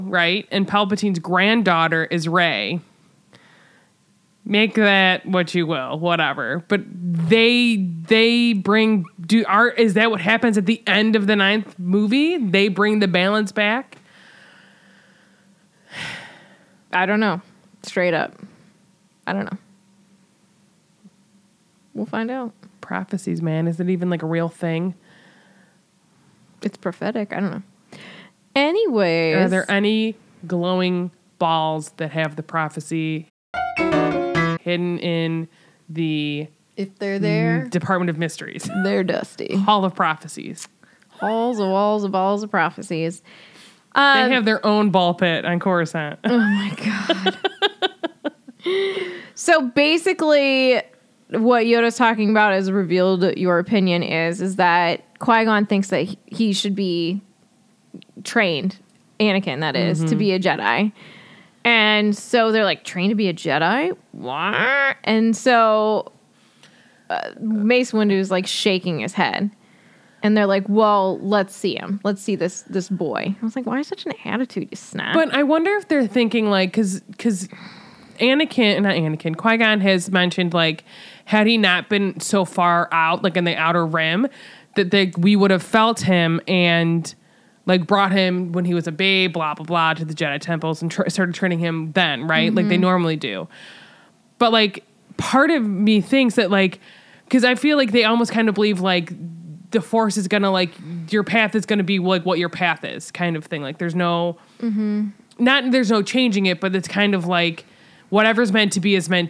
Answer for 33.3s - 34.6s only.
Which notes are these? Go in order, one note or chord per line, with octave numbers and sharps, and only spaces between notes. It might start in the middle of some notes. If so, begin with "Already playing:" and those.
F5 F#5
F#3 E4 C#7 E7
D3 E3 D4 D#4 F#4
C#4 F4
E3 B6